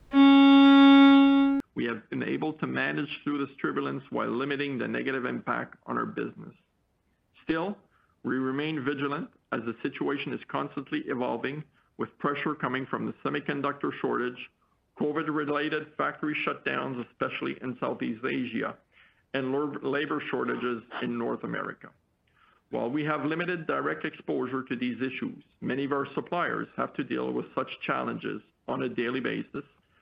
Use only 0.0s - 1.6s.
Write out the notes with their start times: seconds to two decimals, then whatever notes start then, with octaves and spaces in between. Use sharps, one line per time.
0.13 C#4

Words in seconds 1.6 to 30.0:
we have been able to manage through this turbulence while limiting the negative impact on our business. Still, we remain vigilant as the situation is constantly evolving, with pressure coming from the semiconductor shortage, COVID-related factory shutdowns, especially in Southeast Asia, and labor shortages in North America. While we have limited direct exposure to these issues, many of our suppliers have to deal with such challenges on a daily basis,